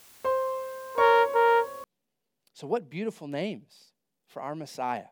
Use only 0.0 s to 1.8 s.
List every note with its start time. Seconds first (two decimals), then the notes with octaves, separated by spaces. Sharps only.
0.24 C5 C6
0.98 A#4 C#5 C#6
1.35 A#4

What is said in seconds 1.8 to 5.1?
So, what beautiful names for our Messiah!